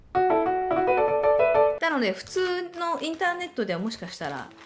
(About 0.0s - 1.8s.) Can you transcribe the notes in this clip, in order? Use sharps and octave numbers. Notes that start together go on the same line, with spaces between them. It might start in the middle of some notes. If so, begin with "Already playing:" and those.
F#4
E4 A4
F#4
E4
F#4
F#4 B4
A4 D5
A4 D5
A4 D5
B4 E5
A4 D5